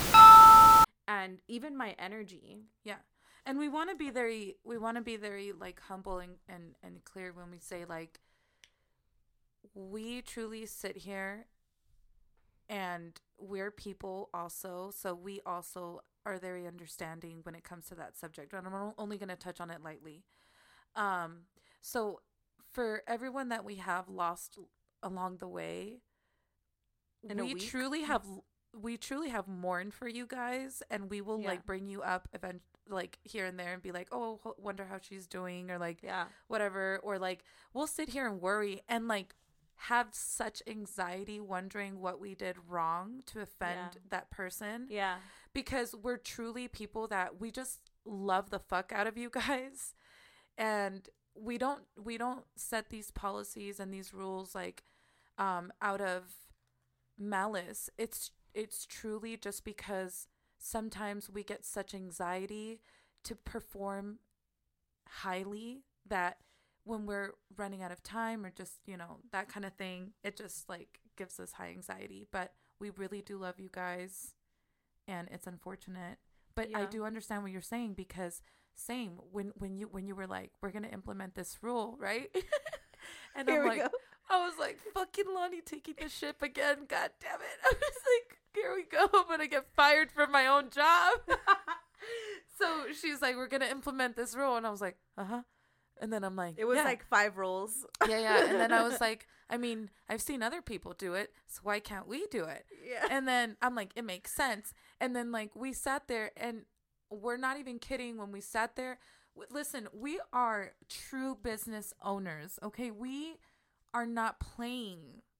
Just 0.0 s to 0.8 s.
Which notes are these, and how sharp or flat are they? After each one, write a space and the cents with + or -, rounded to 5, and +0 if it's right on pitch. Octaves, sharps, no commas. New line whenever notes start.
A5 +15 E6 +0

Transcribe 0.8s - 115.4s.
and even my energy. yeah. And we want to be very, we want to be very like humble and, and and clear when we say like, we truly sit here, and we're people also, so we also are very understanding when it comes to that subject. And I'm only going to touch on it lightly. Um, so for everyone that we have lost along the way, In we truly have we truly have mourned for you guys, and we will Yeah. like bring you up event like here and there and be like, oh, wonder how she's doing, or like Yeah. whatever, or like we'll sit here and worry and like have such anxiety wondering what we did wrong to offend Yeah. that person Yeah. because we're truly people that we just love the fuck out of you guys and we don't we don't set these policies and these rules like um out of malice it's it's truly just because sometimes we get such anxiety to perform highly that when we're running out of time or just you know that kind of thing it just like gives us high anxiety. But we really do love you guys and it's unfortunate. But i do understand what you're saying because same when when you when you were like we're gonna implement this rule right? And Here i'm like go. i was like fucking lonnie taking the ship again god damn it i was like here we go i'm gonna get fired from my own job so she's like we're gonna implement this rule and i was like uh-huh and then i'm like It was "Yeah." like five rules. yeah yeah and then i was like i mean i've seen other people do it so why can't we do it yeah. and then i'm like it makes sense and then like we sat there and we're not even kidding when we sat there listen we are true business owners okay we are not playing